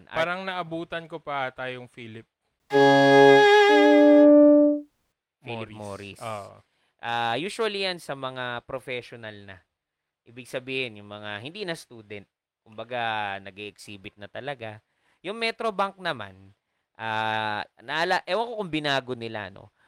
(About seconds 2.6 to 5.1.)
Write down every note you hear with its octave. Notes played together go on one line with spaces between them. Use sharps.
C#3 G#4
D4